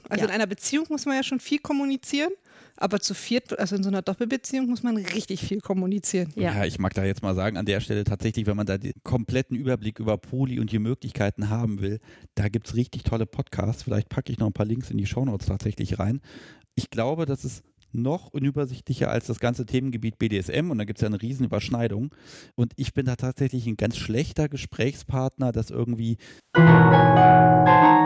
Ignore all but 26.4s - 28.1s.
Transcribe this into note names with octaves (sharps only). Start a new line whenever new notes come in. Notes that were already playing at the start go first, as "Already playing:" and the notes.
E3 F4 B4 F#6
G#1 B2 E4 A#4 C#5 A#5
B4 C#5 G#5
D#5 F#5
C5 A5 G#6
D#4 C#5 A#5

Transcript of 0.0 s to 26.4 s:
Also Ja. in einer Beziehung muss man ja schon viel kommunizieren, aber zu viert, also in so einer Doppelbeziehung muss man richtig viel kommunizieren. Ja. ich mag da jetzt mal sagen, an der Stelle tatsächlich, wenn man da den kompletten Überblick über Poli und die Möglichkeiten haben will, da gibt's richtig tolle Podcasts. Vielleicht packe ich noch ein paar Links in die Shownotes tatsächlich rein. Ich glaube, das ist noch unübersichtlicher als das ganze Themengebiet BDSM und da gibt's ja eine riesen Überschneidung. Und ich bin da tatsächlich ein ganz schlechter Gesprächspartner, das irgendwie